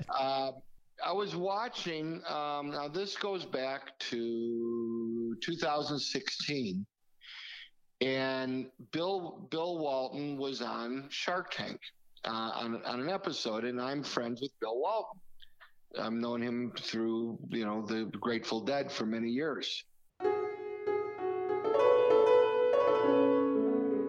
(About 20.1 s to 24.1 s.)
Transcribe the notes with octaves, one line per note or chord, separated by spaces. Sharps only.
F#4
G#4
G#4
F#4
G#4
A4
C#5
B4
A4
B4
B4
C#5
B4
A4
B4
C#4
A3
B3
G#3